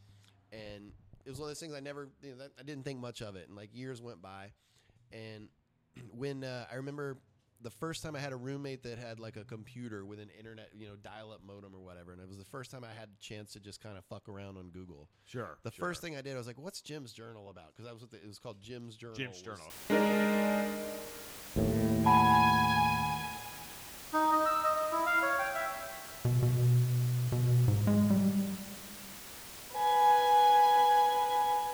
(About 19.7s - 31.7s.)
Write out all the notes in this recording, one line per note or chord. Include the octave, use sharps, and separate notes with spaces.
G#3 D4 D#4 A#4 D5 D#5
D#2 A2
F#5 G#5 A5 B5
D#4
D#5
E6
D#5
D#5
E4
F5
C#5
G5
E5
B2
B2
B2
G#2
G#3
G3
B4 G#5